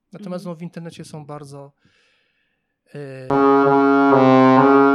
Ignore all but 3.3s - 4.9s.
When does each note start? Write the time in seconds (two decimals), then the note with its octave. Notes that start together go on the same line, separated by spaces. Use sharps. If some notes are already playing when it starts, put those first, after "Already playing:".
Already playing: C#3
3.66 C#3
4.12 C3
4.58 C#3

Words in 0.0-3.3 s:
Natomiast no, w internecie są bardzo e,